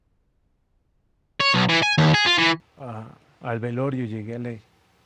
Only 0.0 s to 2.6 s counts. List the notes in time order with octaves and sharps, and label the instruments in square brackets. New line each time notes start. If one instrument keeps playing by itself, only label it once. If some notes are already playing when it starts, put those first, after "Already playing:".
[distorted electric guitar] C#5
B1
E3
G#5
D#2
G#4
F4
E3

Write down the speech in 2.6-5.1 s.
a- al velorio, llegué a la,